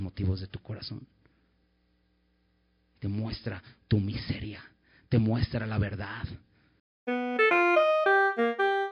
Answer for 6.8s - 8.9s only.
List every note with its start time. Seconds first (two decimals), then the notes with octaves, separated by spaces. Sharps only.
7.07 B3
7.38 A4
7.51 F4
7.76 D#5
8.06 G4
8.38 A#3
8.59 G4